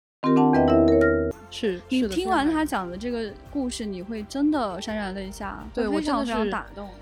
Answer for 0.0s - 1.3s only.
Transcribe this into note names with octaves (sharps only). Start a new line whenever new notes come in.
D#3 C4 F4 G4 A#4
C4 D4 F#5 A5
E2 B3 B4 D#5 E5 G5
E4 A#4 C#5 E5
A#4 C#5
E2 F6 A#6